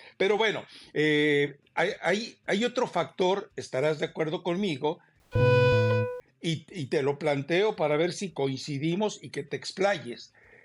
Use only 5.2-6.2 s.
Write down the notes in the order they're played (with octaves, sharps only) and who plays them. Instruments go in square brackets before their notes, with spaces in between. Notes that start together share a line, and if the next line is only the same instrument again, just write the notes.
[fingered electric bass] A2 C3 [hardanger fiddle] B4
[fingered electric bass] A2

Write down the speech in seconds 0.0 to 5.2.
Pero bueno, eh, hay, otro factor, estarás de acuerdo conmigo,